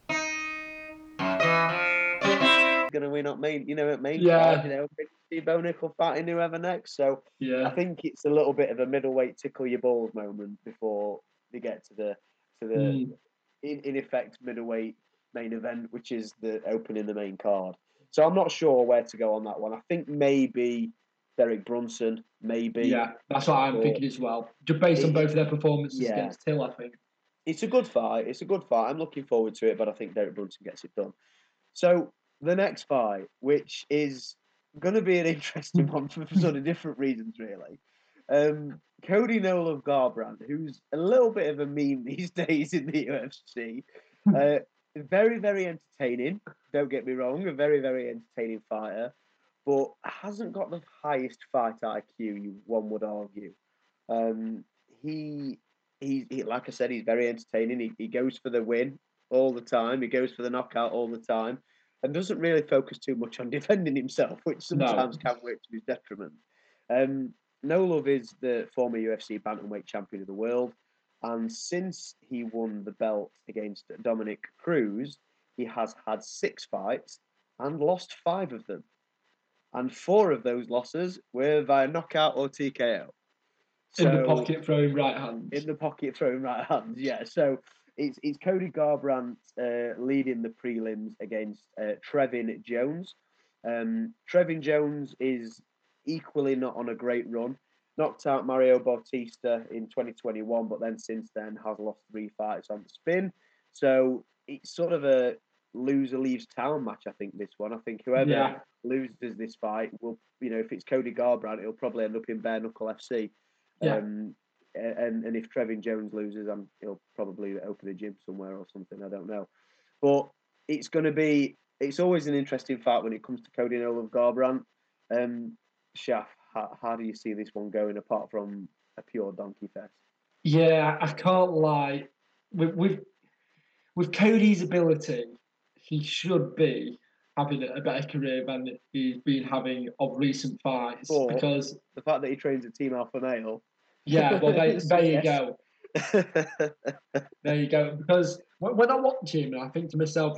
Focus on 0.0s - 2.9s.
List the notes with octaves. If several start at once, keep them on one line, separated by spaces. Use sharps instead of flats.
D#4
F#2
E3 D#5
F3
G3 C#4 D5
C4 E4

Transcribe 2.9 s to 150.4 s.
going to win at main, you know, at main Yeah. card, you know, see Bo Nickal fighting whoever next. So I think it's a little bit of a middleweight tickle your balls moment before they get to the to the Mm. in, in effect middleweight main event, which is the opening the main card. So I'm not sure where to go on that one. I think maybe Derek Brunson, maybe. Yeah, that's what I'm Or- thinking as well. Just based on both of their performances Yeah. against Till, I think. It's a good fight. It's a good fight. I'm looking forward to it, but I think Derek Brunson gets it done. So the next fight, which is going to be an interesting one for sort of different reasons, really. Um, Cody No Love Garbrandt, who's a little bit of a meme these days in the UFC. Uh, very, very entertaining. Don't get me wrong, a very, very entertaining fighter, but hasn't got the highest fight IQ. You one would argue. Um, he, he's he, like I said, he's very entertaining. He, he goes for the win all the time. He goes for the knockout all the time, and doesn't really focus too much on defending himself, which No. sometimes can work to his detriment. Um, no Love is the former UFC bantamweight champion of the world, and since he won the belt against Dominick Cruz, he has had six fights and lost five of them, and four of those losses were via knockout or TKO. In the pocket, throwing right hands. in the pocket throwing right hands. Yeah, so it's it's Cody Garbrandt uh, leading the prelims against uh, Trevin Jones. Um, Trevin Jones is equally not on a great run. Knocked out Mario Bautista in 2021, but then since then has lost three fights on the spin. So it's sort of a loser leaves town match. I think this one. I think whoever Yeah. loses this fight will, you know, if it's Cody Garbrandt, it'll probably end up in bare knuckle FC. Yeah. Um, and and if Trevin Jones loses, um, he'll probably open a gym somewhere or something. I don't know, but it's going to be. It's always an interesting fight when it comes to Cody No Love Garbrandt. Um, Shaf, how, how do you see this one going? Apart from a pure donkey fest. Yeah, I can't lie. With with, with Cody's ability, he should be having a better career than he's been having of recent fights. Or- Because The fact that he trains at Team Alpha Male. Yeah, well there, there you go. There you go. Because when, I watch him, I think to myself,